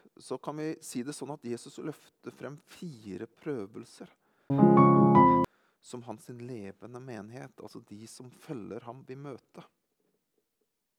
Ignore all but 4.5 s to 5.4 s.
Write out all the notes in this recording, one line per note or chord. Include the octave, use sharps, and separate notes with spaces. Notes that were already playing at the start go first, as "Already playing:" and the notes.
Already playing: C#3
F3 G#3
C#3 C#6
F3 G#3
F2 B5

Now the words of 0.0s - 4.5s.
så kan vi si det sånn at Jesus løfter frem fire prøvelser